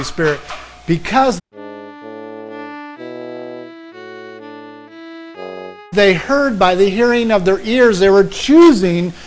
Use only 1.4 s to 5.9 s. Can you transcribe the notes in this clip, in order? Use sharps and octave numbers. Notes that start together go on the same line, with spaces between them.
G#2 D4
A2
D4
B2 E4
A2 F#4
D4
E4
F#2 G#4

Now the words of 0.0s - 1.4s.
Spirit. Because